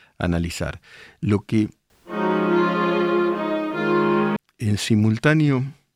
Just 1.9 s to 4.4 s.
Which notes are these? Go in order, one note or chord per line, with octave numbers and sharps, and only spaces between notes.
F3 G#3 C#4 D#4 F#4
F4
D#4
D#3 G#3 C#4 F4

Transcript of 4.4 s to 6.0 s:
en simultáneo